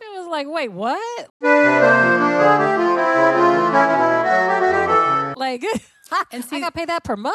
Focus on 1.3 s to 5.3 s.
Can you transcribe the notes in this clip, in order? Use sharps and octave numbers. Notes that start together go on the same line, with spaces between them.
D4 B4
C3
A#3 C5
F3
D4
D3 G#4
A3 G4
F3 F4
C4 E4
C#3
A3 F4
E3
C#4 E4
B2
E4
A3
F#4
F#3
A3 G4
F#4
F2 G4
E3 A4
C#3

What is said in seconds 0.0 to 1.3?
it was like, wait, what?